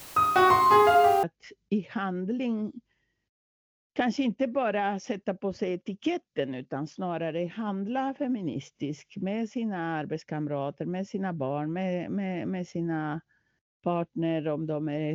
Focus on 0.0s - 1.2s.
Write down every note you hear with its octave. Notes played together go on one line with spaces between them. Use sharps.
D#6
F#4
C6
G#4
F5
G4